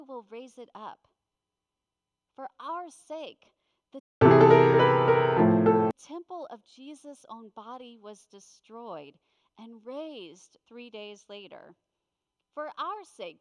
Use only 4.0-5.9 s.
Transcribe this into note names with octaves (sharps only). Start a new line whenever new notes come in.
C3 E3 A4
G#4
A4
A#4
A#4
B4
A#4
A2 F3
A4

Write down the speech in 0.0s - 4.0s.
will raise it up. For our sake, the